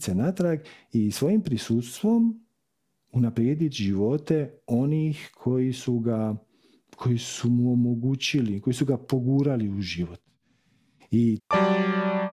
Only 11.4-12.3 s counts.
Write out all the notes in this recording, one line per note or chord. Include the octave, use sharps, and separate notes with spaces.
F#3 G3 D5 A5 D6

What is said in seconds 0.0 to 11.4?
se natrag i svojim prisustvom unaprijediti živote onih koji su ga koji su mu omogućili, koji su ga pogurali u život. I